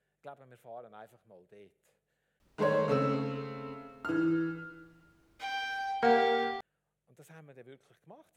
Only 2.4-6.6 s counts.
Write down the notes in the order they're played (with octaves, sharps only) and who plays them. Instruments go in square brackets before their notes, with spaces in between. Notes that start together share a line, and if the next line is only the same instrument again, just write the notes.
[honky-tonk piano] D#3 G#3 A3 C5 C#5
C#3 A3 C4 E6
E3 F6
[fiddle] G5
[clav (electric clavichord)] A#3 [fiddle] G4 [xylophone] F#5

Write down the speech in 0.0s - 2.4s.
Ich glaube, wir fahren einfach mal dort.